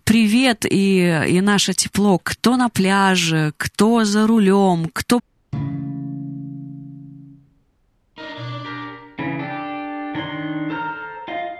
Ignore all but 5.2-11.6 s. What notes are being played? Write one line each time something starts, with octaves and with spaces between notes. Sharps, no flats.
C#3 E3 G#3 A3
D4 D#4 A#4
B2 D4 D5
D4
G4 A#4
C#3 E3
D4 G4 A4
D#3 D4 C#5 C6
A4 C5 A#5 F6
F4 D#5 F5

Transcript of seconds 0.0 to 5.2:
привет и, и наше тепло. Кто на пляже, кто за рулем, кто